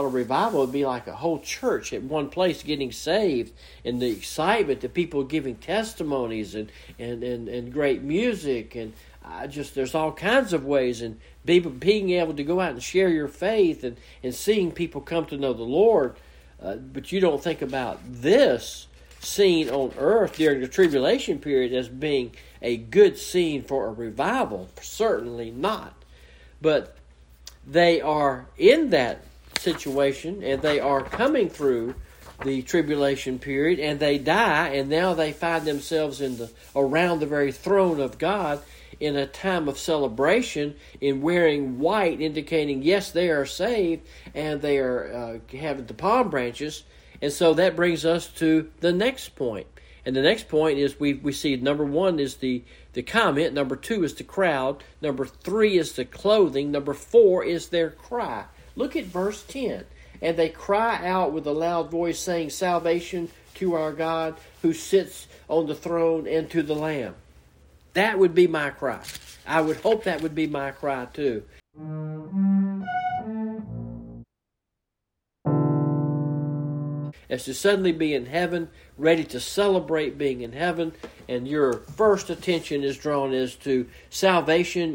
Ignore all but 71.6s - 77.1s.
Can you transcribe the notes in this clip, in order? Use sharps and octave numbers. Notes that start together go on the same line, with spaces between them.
D#3
G3
F#5
A3
A#1
B2 D3 E3